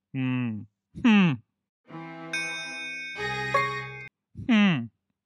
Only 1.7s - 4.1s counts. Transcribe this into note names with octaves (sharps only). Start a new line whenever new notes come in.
E3 C4
G6 C#7 D#7
C2 G#4 A#6
C#5 C#6 C7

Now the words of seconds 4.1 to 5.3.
Hmm.